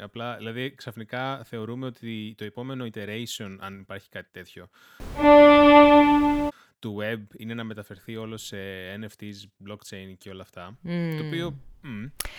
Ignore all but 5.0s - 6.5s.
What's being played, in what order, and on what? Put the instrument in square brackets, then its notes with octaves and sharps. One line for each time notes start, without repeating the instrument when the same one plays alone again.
[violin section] D4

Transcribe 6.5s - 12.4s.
του web είναι να μεταφερθεί όλο σε NFTs, blockchain και όλα αυτά. Το οποίο, μ,